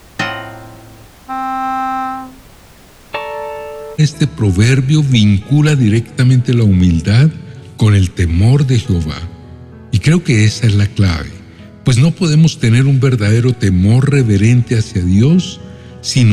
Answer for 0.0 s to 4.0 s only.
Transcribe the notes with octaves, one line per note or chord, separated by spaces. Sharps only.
A2 C4 F4 D#5 F#5 A#5
C4
A4 D5 A5 A#5 C#6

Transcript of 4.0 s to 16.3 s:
este proverbio vincula directamente la humildad con el temor de Jehová. Y creo que esa es la clave, pues no podemos tener un verdadero temor reverente hacia Dios sin